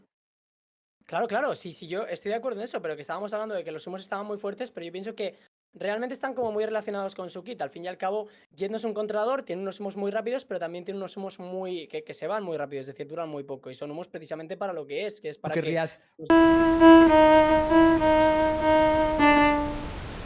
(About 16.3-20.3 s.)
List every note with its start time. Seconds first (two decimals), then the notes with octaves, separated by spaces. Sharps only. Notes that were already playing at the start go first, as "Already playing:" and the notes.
Already playing: E4
16.80 E4
17.10 D#4
17.70 E4
18.00 D#4
18.60 D#4
19.20 D4